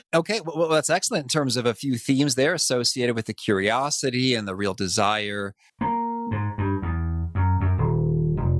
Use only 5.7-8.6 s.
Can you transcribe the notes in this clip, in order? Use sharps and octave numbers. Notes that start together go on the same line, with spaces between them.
A#3
G#2
G2
E2
F#2
F#2
D#1
F1